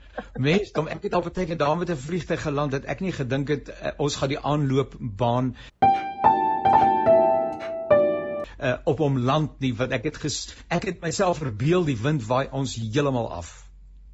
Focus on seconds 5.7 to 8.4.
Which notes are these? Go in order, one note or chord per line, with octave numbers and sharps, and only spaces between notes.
G5
A5
G5
A5
G5
E5
D5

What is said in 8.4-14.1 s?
uh, op hom land nie want ek het ges, ek het myself verbeel die wind waai ons heeltemal af.